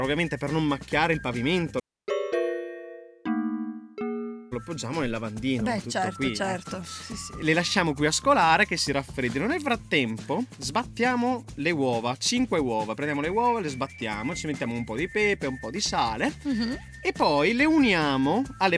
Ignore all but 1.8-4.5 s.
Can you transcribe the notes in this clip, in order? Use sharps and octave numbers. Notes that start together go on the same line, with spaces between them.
G4 G#4 B4 C#5 D5 C#6
F4 A#4 B4 E5 A#6
A3 A#3 D#4
A#3 G#4